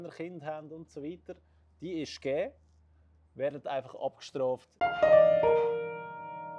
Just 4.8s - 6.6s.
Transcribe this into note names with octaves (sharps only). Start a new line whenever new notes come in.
F5
D#5
D5
A#4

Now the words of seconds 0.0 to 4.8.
ihr Kind habt und so weiter, die ist gegeben, werdet einfach abgestraft